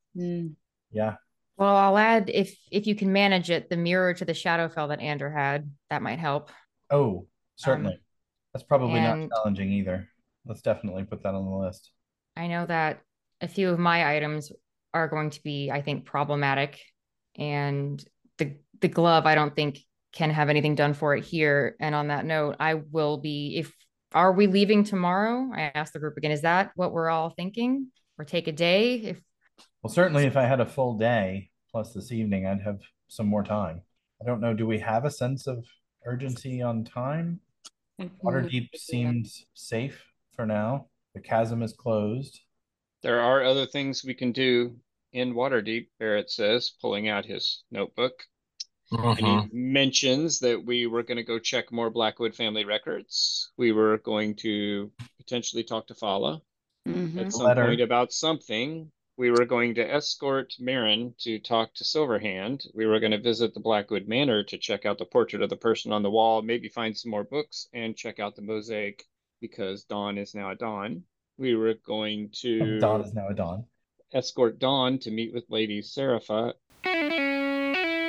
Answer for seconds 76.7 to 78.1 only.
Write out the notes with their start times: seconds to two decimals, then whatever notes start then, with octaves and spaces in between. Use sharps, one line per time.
76.86 F#4
76.94 E4
77.01 D4
77.10 E4
77.18 C#4
77.74 F#4
77.84 E4